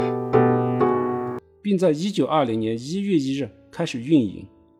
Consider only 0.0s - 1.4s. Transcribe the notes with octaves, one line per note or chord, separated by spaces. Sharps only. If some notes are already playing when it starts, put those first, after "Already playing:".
Already playing: B2 G4 A4
B2 G4 A4
B2 F#4 G#4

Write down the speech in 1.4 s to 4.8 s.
并在一九二零年一月一日开始运营，